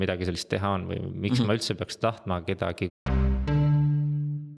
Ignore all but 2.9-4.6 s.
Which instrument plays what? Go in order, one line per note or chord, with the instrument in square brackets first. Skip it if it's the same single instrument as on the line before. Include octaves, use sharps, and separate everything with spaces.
[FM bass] C2
D3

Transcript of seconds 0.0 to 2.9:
midagi sellist teha on või miks mm -hmm. ma üldse peaks tahtma kedagi